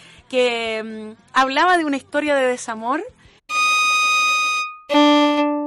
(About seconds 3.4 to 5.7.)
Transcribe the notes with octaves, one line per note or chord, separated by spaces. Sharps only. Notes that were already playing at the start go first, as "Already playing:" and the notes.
D#6
D4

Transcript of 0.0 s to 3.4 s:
que mm, hablaba de una historia de desamor,